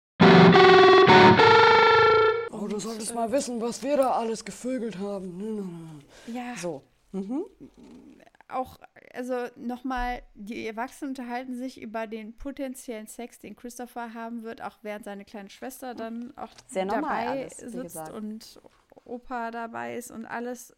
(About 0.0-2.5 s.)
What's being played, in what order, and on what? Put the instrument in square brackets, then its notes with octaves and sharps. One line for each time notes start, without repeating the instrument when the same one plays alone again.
[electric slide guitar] F3 A3 B3 F#4 G4
F#4 G4
A2 D3 F#3 G#3 F#4 A#5
A4 A#4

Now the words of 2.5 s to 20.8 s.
oh, du solltest äh, mal wissen, was wir da alles gevögelt haben. Ja. So. Mhm. Auch, also nochmal, die Erwachsenen unterhalten sich über den potenziellen Sex, den Christopher haben wird, auch während seine kleine Schwester dann auch Sehr dabei alles, sitzt und Opa dabei ist und alles.